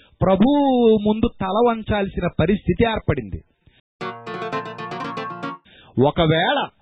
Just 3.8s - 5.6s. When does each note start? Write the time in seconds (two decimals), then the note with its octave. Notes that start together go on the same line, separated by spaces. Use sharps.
4.01 A#2 F#3 A#3
4.26 F3 A3
4.34 F#3
4.42 A3
4.52 A#2 A3 C4
4.65 A3
4.78 F3 A3
4.91 F#3 A#3
5.00 C4
5.04 A#2 A#3 C#4
5.17 A3 C4
5.30 F3
5.43 A#3 C#4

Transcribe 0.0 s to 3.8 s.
ప్రభు ముందు తల వంచాల్సిన పరిస్థితి ఏర్పడింది.